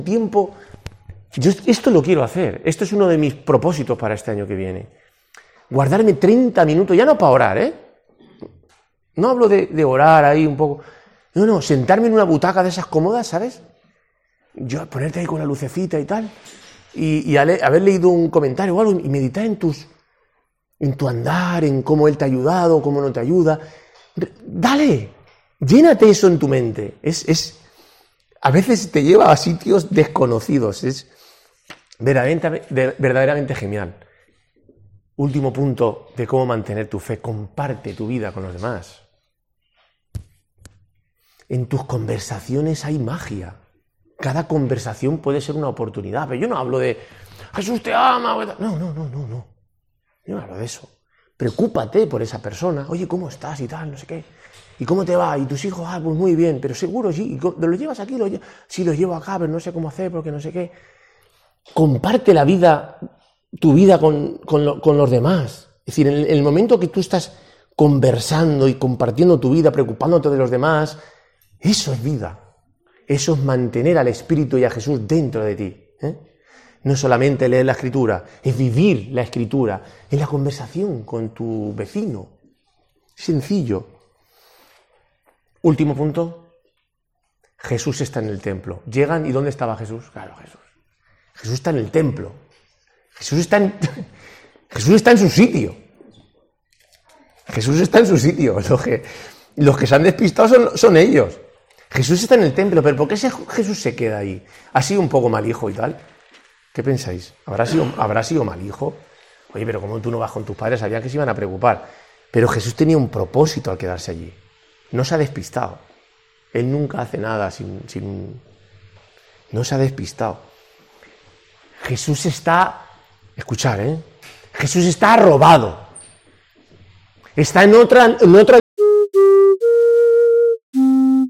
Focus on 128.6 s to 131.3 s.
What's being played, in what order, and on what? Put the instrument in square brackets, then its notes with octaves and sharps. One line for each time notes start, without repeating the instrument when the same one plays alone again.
[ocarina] G#4
G4
A#4
C4